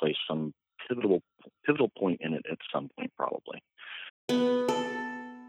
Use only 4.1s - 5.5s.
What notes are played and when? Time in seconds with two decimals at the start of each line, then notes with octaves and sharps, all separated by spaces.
4.29 B3
4.68 A4